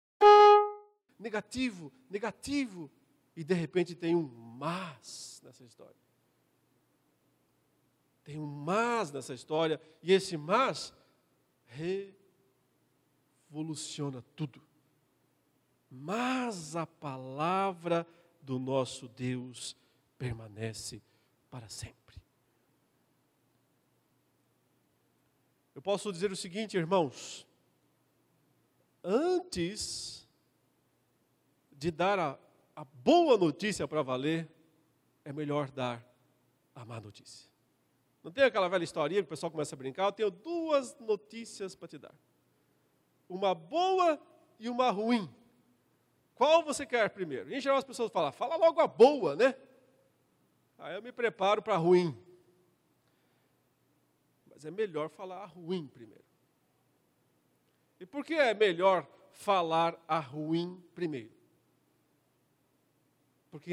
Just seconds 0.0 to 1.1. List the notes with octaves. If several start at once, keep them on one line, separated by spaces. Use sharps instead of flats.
G#4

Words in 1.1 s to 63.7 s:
negativo, negativo. E de repente tem um mas nessa história. Tem um mas nessa história. E esse mas revoluciona tudo. Mas a palavra do nosso Deus permanece para sempre. Eu posso dizer o seguinte, irmãos: antes de dar a, a boa notícia para valer, é melhor dar a má notícia. Não tem aquela velha historinha que o pessoal começa a brincar? Eu tenho duas notícias para te dar: uma boa e uma ruim. Qual você quer primeiro? Em geral as pessoas falam, fala logo a boa, né? Aí eu me preparo para a ruim mas é melhor falar a ruim primeiro. E por que é melhor falar a ruim primeiro? Porque